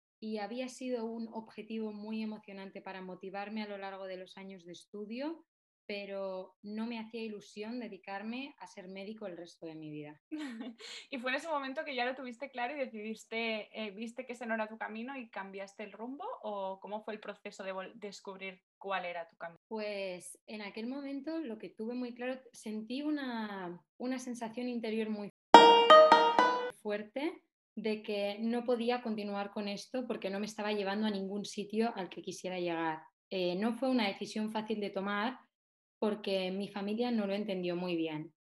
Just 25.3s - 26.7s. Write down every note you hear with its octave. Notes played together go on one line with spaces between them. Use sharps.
A#4
D#5
A#4
B4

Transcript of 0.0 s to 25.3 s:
y había sido un objetivo muy emocionante para motivarme a lo largo de los años de estudio pero no me hacía ilusión dedicarme a ser médico el resto de mi vida. y fue en ese momento que ya lo tuviste claro y decidiste, eh, viste que ese no era tu camino y cambiaste el rumbo o cómo fue el proceso de descubrir cuál era tu camino? Pues en aquel momento lo que tuve muy claro, sentí una, una sensación interior muy